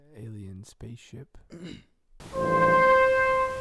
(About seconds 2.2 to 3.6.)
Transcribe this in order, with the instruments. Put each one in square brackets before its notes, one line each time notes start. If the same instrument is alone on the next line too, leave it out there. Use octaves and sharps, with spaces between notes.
[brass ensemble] A1 G2 F3 C5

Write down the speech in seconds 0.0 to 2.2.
alien spaceship,